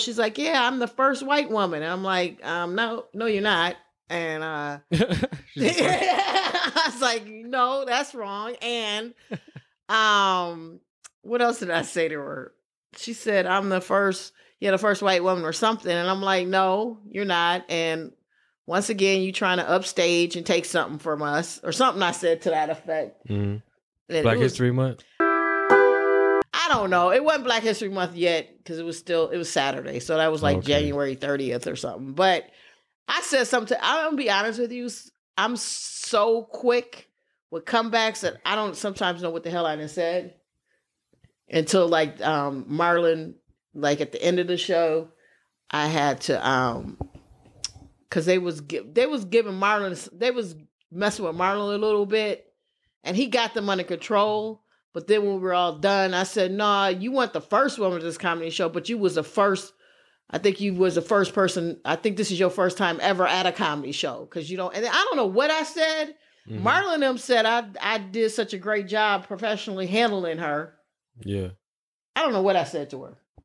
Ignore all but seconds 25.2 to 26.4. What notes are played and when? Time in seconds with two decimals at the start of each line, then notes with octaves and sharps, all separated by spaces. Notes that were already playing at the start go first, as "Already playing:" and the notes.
Already playing: E4 G4
25.70 G4 B4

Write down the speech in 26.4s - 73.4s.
I don't know. It wasn't Black History Month yet because it was still it was Saturday, so that was like Okay. January 30th or something. But I said something. I'm gonna be honest with you. I'm so quick with comebacks that I don't sometimes know what the hell I done said until like um Marlon, like at the end of the show, I had to um because they was they was giving Marlon they was messing with Marlon a little bit, and he got them under control. But then when we were all done, I said, "Nah, you weren't the first woman to this comedy show, but you was the first. I think you was the first person. I think this is your first time ever at a comedy show because you don't. And I don't know what I said. Mhm. Marlon and them said I I did such a great job professionally handling her. Yeah. I don't know what I said to her.